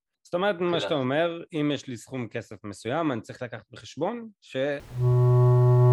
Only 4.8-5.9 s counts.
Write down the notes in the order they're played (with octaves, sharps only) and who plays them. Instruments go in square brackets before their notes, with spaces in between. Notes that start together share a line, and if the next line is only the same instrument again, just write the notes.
[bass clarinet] B2